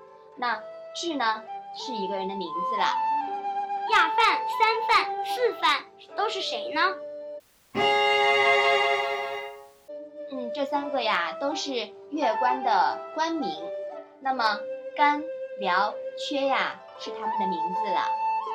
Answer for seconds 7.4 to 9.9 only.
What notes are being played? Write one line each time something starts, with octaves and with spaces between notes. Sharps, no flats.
G#4 C#5 F5 A#5